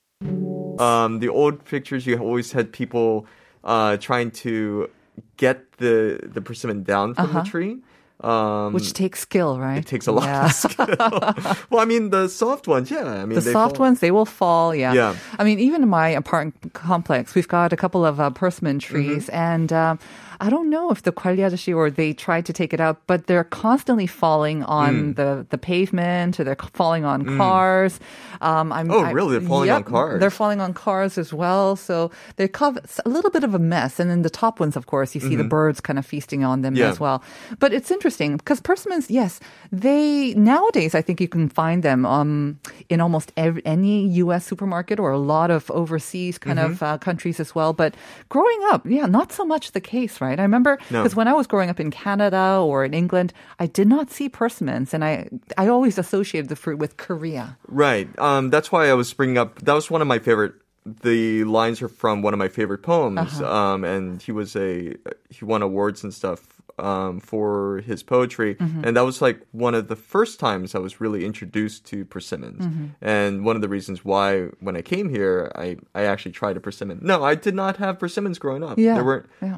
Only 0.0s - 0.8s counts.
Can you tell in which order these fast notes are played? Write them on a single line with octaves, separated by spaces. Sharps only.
G3 D3 F#3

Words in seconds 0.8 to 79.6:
Um, the old pictures, you always had people uh, trying to get the the persimmon down from the tree. Um, Which takes skill, right? it takes a lot Yeah. of skill. well, I mean, the soft ones, yeah. I mean, the soft fall- ones they will fall yeah. Yeah. i mean even in my apartment complex we've got a couple of uh, persimmon Mm-hmm. trees and um, I don't know if the kwalyajashi or they tried to take it out, but they're constantly falling on Mm. the, the pavement or they're falling on cars. Um, I'm, Oh, really? They're falling on Yep, cars? They're falling on cars as well. So they cause a little bit of a mess. And then the top ones, of course, you see the birds kind of feasting on them Mm-hmm. Yeah. as well. But it's interesting because persimmons, yes, they nowadays I think you can find them um, in almost every, any U.S. supermarket or a lot of overseas kind Mm-hmm. of uh, countries as well. But growing up, yeah, not so much the case, right? I remember No. because when I was growing up in Canada or in England, I did not see persimmons, and I I always associated the fruit with Korea. Right. Um, that's why I was bringing up. That was one of my favorite. The lines are from one of my favorite poems. Uh-huh. Um, and he was a he won awards and stuff um, for his poetry, Mm-hmm. and that was like one of the first times I was really introduced to persimmons. Mm-hmm. And one of the reasons why when I came here, I I actually tried a persimmon. No, I did not have persimmons growing up. Yeah, There weren't yeah.